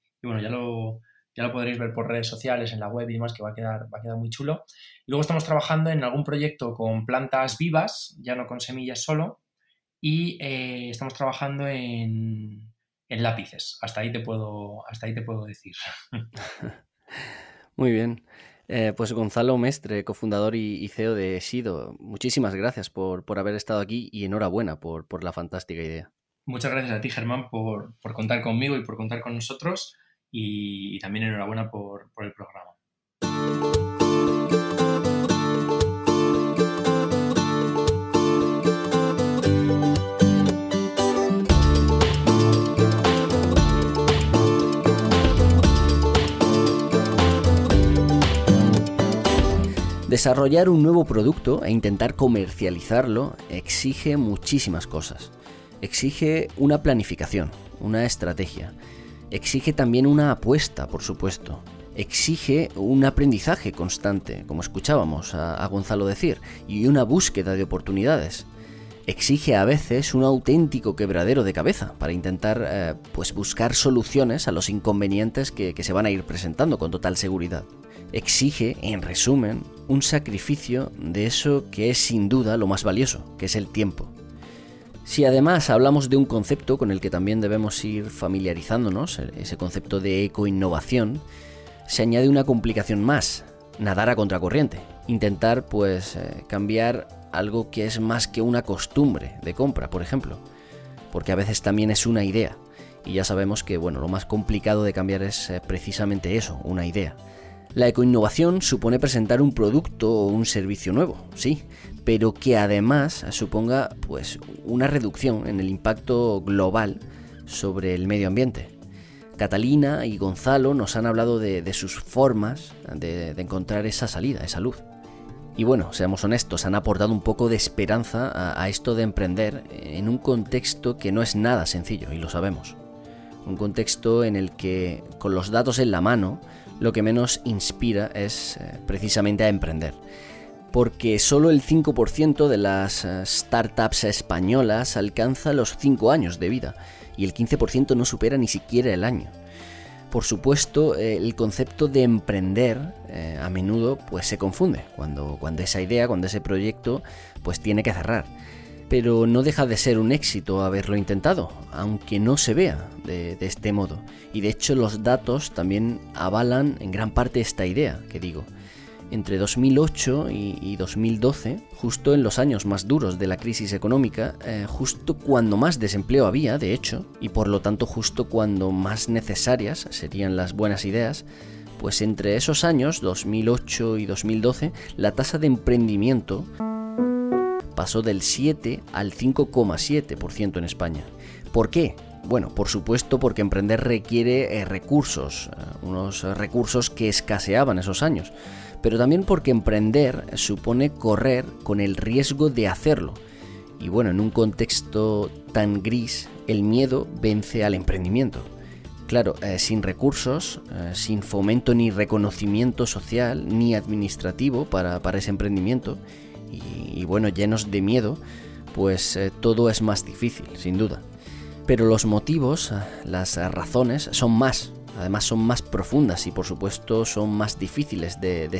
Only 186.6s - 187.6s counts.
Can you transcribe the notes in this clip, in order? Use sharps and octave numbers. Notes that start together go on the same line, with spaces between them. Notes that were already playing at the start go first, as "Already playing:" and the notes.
Already playing: A3
B3
F#4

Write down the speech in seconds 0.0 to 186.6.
bueno, ya lo, ya lo podréis ver por redes sociales, en la web y demás, que va a quedar, va a quedar muy chulo. luego estamos trabajando en algún proyecto con plantas vivas, ya no con semillas solo, y eh, estamos trabajando en, lápices. Hasta ahí te puedo, hasta ahí te puedo decir. Muy bien. Eh, pues Gonzalo Mestre, cofundador y, CEO de Sido, muchísimas gracias por, haber estado aquí y enhorabuena por, por, la fantástica idea. Muchas gracias a ti, Germán, por, contar conmigo y por contar con nosotros y, también enhorabuena por, por el programa. Desarrollar un nuevo producto e intentar comercializarlo exige muchísimas cosas. Exige una planificación, una estrategia. Exige también una apuesta, por supuesto. Exige un aprendizaje constante, como escuchábamos a, Gonzalo decir, y una búsqueda de oportunidades. Exige a veces un auténtico quebradero de cabeza para intentar eh, pues buscar soluciones a los inconvenientes que se van a ir presentando con total seguridad exige, en resumen, un sacrificio de eso que es sin duda lo más valioso, que es el tiempo. Si además hablamos de un concepto con el que también debemos ir familiarizándonos, ese concepto de ecoinnovación, se añade una complicación más, nadar a contracorriente, intentar pues eh, cambiar algo que es más que una costumbre de compra, por ejemplo, porque a veces también es una idea, y ya sabemos que bueno, lo más complicado de cambiar es eh, precisamente eso, una idea. La ecoinnovación supone presentar un producto o un servicio nuevo, sí, pero que además suponga pues una reducción en el impacto global sobre el medio ambiente. Catalina y Gonzalo nos han hablado de, sus formas de, encontrar esa salida, esa luz. Y bueno, seamos honestos, han aportado un poco de esperanza a esto de emprender en un contexto que no es nada sencillo, y lo sabemos. Un contexto en el que, con los datos en la mano, lo que menos inspira es eh, precisamente a emprender. Porque solo el 5% de las eh, startups españolas alcanza los 5 años de vida y el 15% no supera ni siquiera el año. Por supuesto, eh, el concepto de emprender a menudo pues se confunde cuando, cuando esa idea, cuando ese proyecto pues tiene que cerrar pero no deja de ser un éxito haberlo intentado, aunque no se vea de, este modo. Y de hecho los datos también avalan en gran parte esta idea que digo. Entre 2008 y, 2012, justo en los años más duros de la crisis económica, eh, justo cuando más desempleo había, de hecho, y por lo tanto justo cuando más necesarias serían las buenas ideas, pues entre esos años, 2008 y 2012, la tasa de emprendimiento